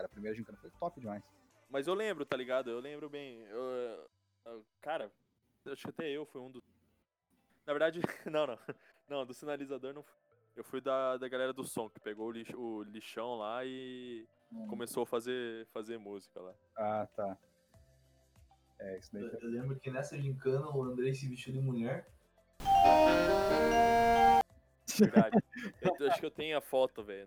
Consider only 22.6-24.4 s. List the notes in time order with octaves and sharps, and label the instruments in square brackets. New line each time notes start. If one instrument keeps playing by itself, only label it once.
[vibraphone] G5
F5
[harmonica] G3 C4 D#4 [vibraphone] D#5
[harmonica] C3 F3
G3
D#3 G3 A#3
[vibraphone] F5
G5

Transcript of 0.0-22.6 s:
A primeira gincana foi top demais. Mas eu lembro, tá ligado? Eu lembro bem. Eu- eu- cara, acho que até eu fui um do. Na verdade, não, não. Não, do sinalizador não fui. Eu fui da, da galera do som, que pegou o, lix- o lixão lá e Hum. começou a fazer, fazer música lá. Ah, tá. É, isso daí. Eu, eu lembro que nessa gincana o Andrei se vestiu de mulher.